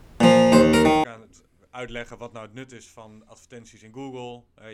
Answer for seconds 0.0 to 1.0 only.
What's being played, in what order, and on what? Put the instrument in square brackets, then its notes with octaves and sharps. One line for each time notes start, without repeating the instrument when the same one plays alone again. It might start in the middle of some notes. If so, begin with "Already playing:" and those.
[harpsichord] A#2 F3
D#2 C5
A#4
D#3